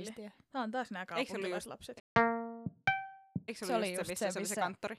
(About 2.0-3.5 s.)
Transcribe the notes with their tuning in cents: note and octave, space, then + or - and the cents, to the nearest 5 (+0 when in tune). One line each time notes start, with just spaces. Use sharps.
A#3 -20
G5 -20